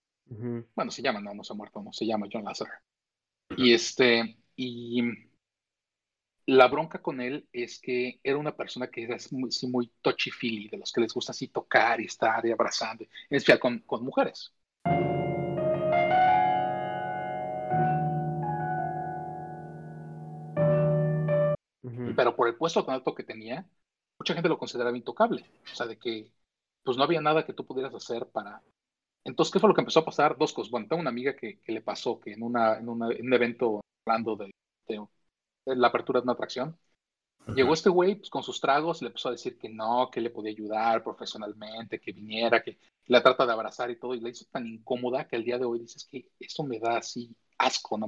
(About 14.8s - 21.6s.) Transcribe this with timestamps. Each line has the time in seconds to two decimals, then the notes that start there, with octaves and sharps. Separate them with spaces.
14.85 F#1 F#2 D3 F3 F5
15.57 D#5
15.74 D#5
15.92 F5
16.11 F#5
16.28 G#5
17.70 D#2 D3 F3 F#5
18.43 G#5
18.60 F#5
18.78 F5
18.96 F#5
20.57 D#2 D#3 F#3 D5
21.28 D5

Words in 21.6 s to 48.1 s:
Pero por el puesto tan alto que tenía, mucha gente lo consideraba intocable. O sea, de que pues no había nada que tú pudieras hacer para... Entonces, ¿qué fue lo que empezó a pasar? Dos cosas. Bueno, tengo una amiga que, le pasó que en, una, en, un evento hablando de, la apertura de una atracción, llegó este güey pues, con sus tragos, le empezó a decir que no, que le podía ayudar profesionalmente, que viniera, que la trata de abrazar y todo, y la hizo tan incómoda que el día de hoy dices que eso me da así asco, nada